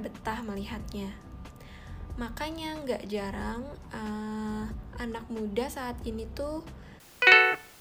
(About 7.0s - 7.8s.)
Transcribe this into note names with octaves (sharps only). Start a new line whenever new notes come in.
F#4 A4 B4